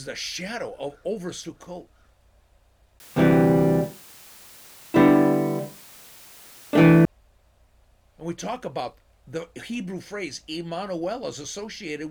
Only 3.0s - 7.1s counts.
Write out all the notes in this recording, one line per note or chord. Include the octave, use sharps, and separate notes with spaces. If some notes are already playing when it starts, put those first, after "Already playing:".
D2 C3 E3 G3
D3 G3 B3 E4
E3 A3 D4